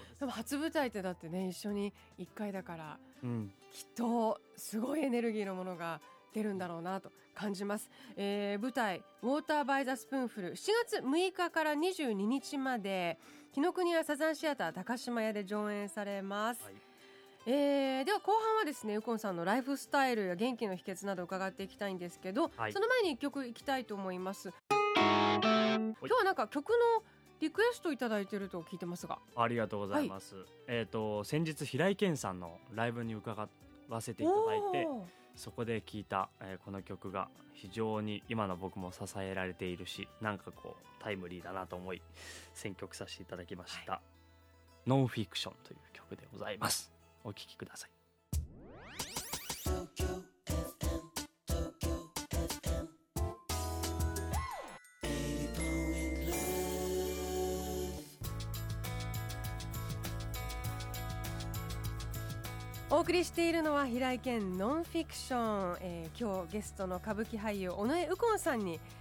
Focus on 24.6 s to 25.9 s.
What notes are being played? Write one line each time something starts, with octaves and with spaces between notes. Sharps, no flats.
G#4
G#2 D#4 E4 F#4 G#4 A#4
A3 G4 E5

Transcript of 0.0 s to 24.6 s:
でも初舞台ってだってね一緒に1回だから、うん、きっとすごいエネルギーのものが 出るんだろうなと感じます、えー、舞台「ウォーター・バイ・ザ・スプーンフル」7月6日から22日まで 紀ノ国屋サザンシアター高島屋で上演されます、はい、えー、では後半はですね右近さんのライフスタイルや元気の秘訣など伺っていきたいんですけど、はい、その前に1曲いきたいと思います。